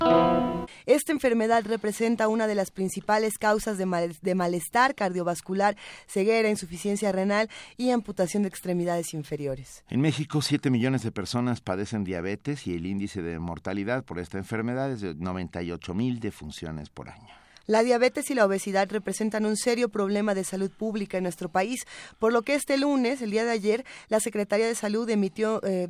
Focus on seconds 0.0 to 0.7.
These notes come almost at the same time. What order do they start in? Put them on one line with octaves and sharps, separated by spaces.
E4 B3 F3